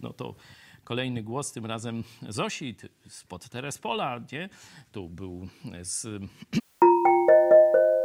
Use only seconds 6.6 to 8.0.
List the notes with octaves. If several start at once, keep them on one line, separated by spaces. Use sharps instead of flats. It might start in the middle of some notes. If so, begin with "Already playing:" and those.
F4 A#5
G5
C5 D#5
D#5
C5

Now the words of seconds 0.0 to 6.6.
no to kolejny głos, tym razem Zosi spod Terespola, nie? Tu był z,